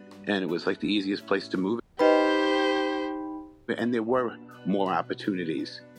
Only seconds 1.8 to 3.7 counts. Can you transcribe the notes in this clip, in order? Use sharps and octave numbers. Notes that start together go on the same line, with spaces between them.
D#4 G4 B4 C5 D#5 G5 B5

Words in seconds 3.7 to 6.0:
And there were more opportunities